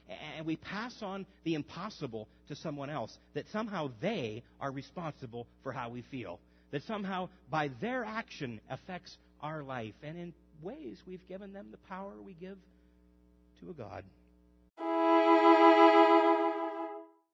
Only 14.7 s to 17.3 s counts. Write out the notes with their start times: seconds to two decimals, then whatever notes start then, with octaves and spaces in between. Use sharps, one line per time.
14.83 E4 G#4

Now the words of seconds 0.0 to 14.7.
And we pass on the impossible to someone else. That somehow they are responsible for how we feel. That somehow by their action affects our life. And in ways we've given them the power we give to a God.